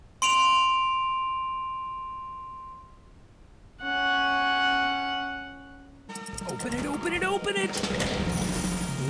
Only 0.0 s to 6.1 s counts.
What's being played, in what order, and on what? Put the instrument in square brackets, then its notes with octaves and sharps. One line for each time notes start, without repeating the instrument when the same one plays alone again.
[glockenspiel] C6 D7 F7
[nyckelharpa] C#4 F#5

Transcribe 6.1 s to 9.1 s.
Open it, open it, open it.